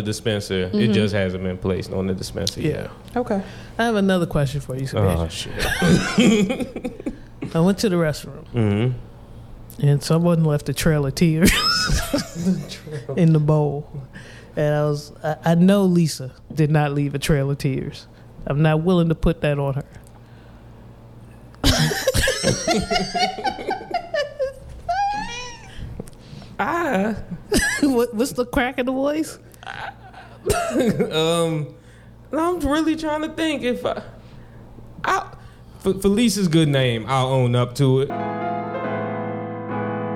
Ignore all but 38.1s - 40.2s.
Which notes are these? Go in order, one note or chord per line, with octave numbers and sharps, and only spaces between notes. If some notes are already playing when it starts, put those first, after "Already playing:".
Already playing: A2 E3 G#3 B3 F4 F5
G#4 G#5
F4 F5
A4
C5
A2 E3 G#3 B3 B4
A2 E3 G#3 B3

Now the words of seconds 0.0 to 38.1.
dispenser. Mm-hmm. It just hasn't been placed on the dispenser yeah. yet. Okay. I have another question for you, Sebastian. Oh shit. I went to the restroom. hmm and someone left a trail of tears in the bowl. And I was, I, I know Lisa did not leave a trail of tears. I'm not willing to put that on her. Ah. what, what's the crack in the voice? um, I'm really trying to think if I, I for Lisa's good name, I'll own up to it.